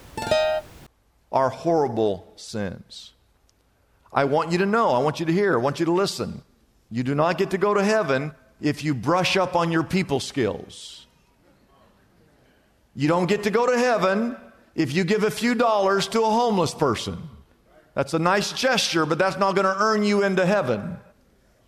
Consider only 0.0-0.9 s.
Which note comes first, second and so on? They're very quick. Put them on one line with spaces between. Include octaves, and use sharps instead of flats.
A5 F5 G5 D#5